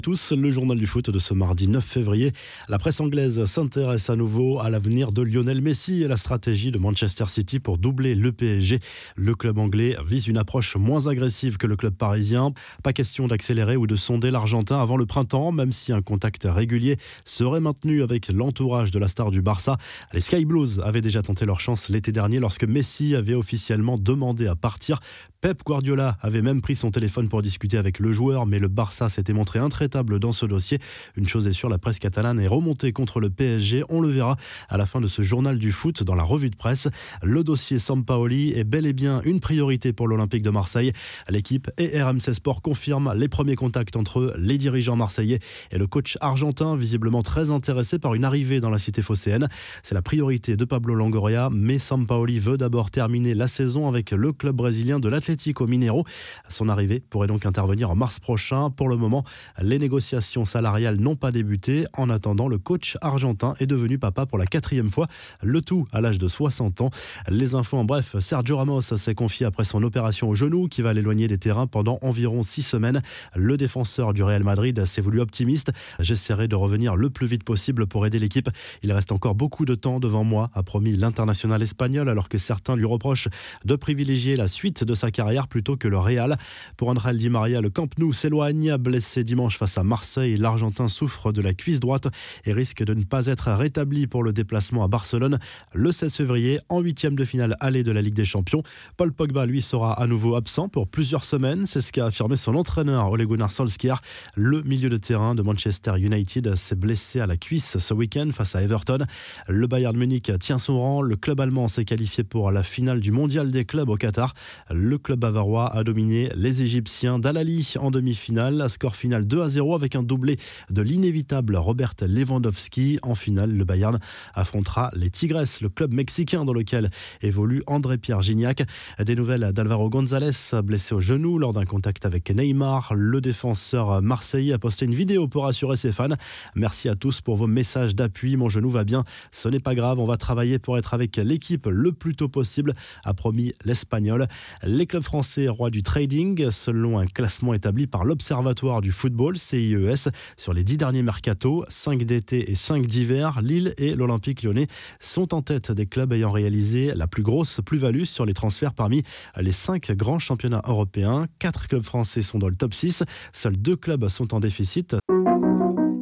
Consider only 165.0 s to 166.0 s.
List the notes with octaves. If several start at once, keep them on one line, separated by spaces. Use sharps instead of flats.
F#3 F#4
B3 F4
F#3 D#4
F#4
F#3 F4
B3 D#4